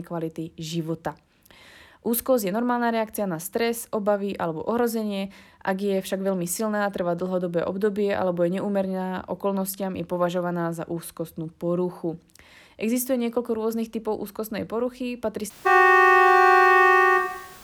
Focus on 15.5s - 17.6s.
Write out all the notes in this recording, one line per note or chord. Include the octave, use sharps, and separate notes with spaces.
F#4 G4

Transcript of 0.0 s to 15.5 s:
kvality života. Úzkosť je normálna reakcia na stres, obavy alebo ohrozenie. Ak je však veľmi silná, trvá dlhodobé obdobie alebo je neúmerná okolnostiam, je považovaná za úzkostnú poruchu. Existuje niekoľko rôznych typov úzkostnej poruchy, patrí